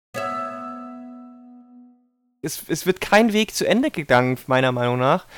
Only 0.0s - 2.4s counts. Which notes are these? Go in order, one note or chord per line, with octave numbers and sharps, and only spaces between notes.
B3 C#5 E5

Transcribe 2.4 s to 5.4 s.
Es, es wird kein Weg zu Ende gegangen, meiner Meinung nach.